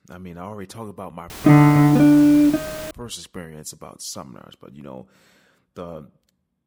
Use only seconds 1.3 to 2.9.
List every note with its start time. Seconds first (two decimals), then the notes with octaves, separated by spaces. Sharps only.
1.46 D3 D#4
1.95 B3
2.00 D4
2.54 D#4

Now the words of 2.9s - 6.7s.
first experience about seminars, but you know, the